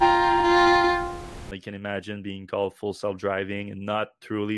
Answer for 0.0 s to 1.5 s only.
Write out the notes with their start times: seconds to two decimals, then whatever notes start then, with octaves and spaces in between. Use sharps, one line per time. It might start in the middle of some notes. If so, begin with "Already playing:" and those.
Already playing: F4 G5 A#5
0.43 F4